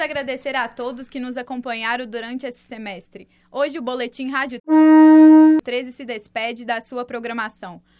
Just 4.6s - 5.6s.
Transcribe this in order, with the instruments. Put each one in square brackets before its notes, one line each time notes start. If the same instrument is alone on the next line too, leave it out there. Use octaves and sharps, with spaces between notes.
[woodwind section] D#4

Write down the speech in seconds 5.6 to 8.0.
13 se despede da sua programação.